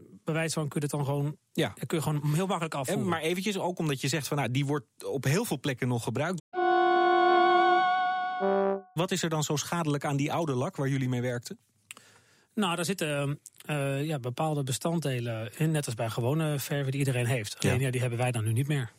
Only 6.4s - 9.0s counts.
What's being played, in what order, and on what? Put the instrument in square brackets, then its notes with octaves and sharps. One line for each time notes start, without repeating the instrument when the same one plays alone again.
[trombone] F4 [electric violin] F#5 C#6
[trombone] G3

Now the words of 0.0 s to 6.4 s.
bij wijze van kun je het dan gewoon, Ja. kun je gewoon heel makkelijk En afvoeren. maar eventjes, ook omdat je zegt van nou, die wordt op heel veel plekken nog gebruikt.